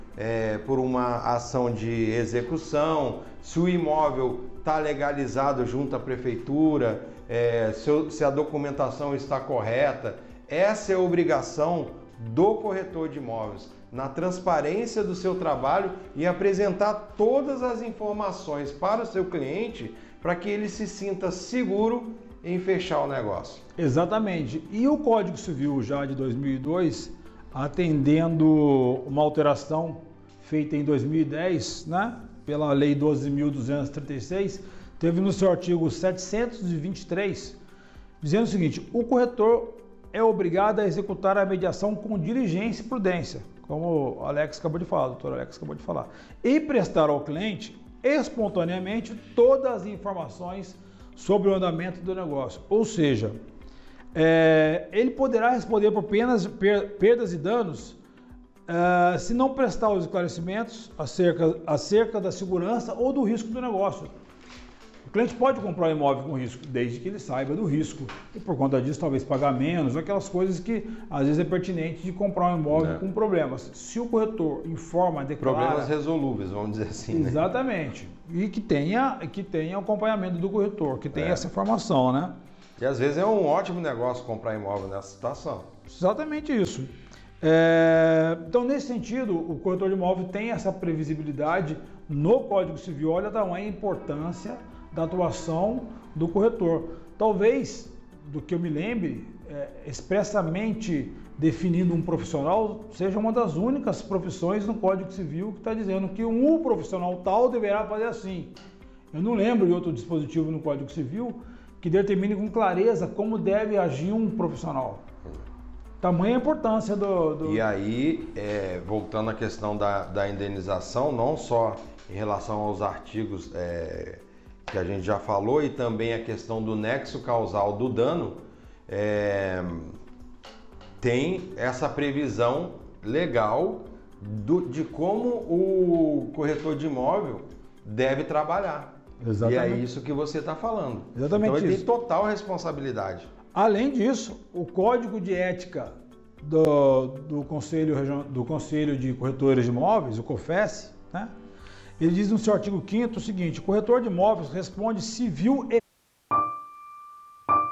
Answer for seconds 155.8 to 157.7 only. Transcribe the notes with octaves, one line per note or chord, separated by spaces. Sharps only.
D6
D6